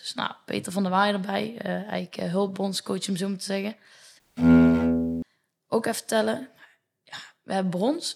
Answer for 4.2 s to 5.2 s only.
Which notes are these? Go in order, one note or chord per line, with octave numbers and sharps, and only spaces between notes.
E2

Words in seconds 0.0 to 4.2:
Dus nou, Peter van der Waai erbij. eigenlijk uh, hulpbondscoach, om zo maar te zeggen.